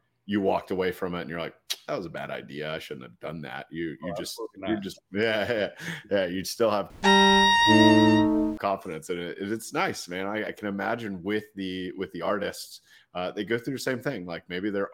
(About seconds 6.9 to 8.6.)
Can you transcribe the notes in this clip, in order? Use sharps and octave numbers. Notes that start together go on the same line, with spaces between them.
G3 A#5
A2 A3 D#4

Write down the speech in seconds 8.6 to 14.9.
confidence in it. It's nice, man. I, I can imagine with the with the artists, uh, they go through the same thing. Like maybe their